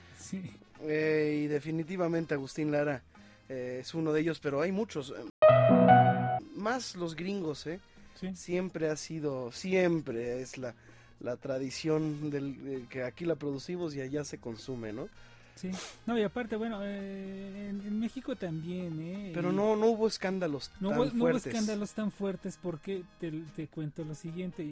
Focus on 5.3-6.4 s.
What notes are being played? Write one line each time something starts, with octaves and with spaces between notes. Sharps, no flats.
D#5
B2 E5
F#3 B3
B2 F#5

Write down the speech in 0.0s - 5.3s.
Sí. Eh, y definitivamente Agustín Lara eh, es uno de ellos, pero hay muchos,